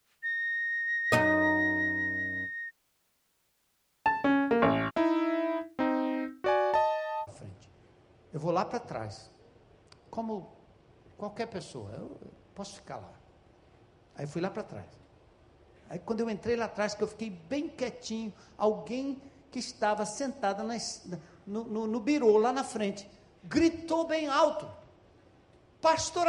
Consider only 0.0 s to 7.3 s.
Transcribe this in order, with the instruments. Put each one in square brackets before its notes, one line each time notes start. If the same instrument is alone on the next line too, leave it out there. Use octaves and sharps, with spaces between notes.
[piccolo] A#6
[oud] F#2 D#4 D#5
[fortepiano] A5
C#4
A#3
A1
[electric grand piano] D#4 E4 E5
C4 D#4
F#4 D5 G#5
D#5 A5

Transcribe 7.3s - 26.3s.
frente. Eu vou lá para trás. Como qualquer pessoa, eu posso ficar lá". Aí fui lá para trás. Aí quando eu entrei lá atrás, que eu fiquei bem quietinho, alguém que estava sentada no, no, no birô lá na frente, gritou bem alto: Pastor